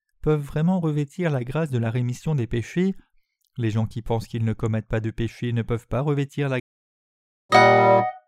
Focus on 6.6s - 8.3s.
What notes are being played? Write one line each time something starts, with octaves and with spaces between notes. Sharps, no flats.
A#2 G3 D#5 F#5